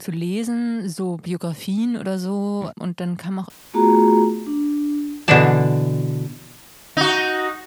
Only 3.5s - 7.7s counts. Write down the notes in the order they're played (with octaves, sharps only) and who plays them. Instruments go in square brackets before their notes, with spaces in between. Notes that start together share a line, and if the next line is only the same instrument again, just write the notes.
[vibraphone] A3 B3 F4 F#4 G#4 A#5
D4
[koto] B2 D3 E3 D4 D5 A5
[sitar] D#4 F#4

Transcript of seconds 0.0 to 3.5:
zu lesen, so Biografien oder so. Und dann kam auch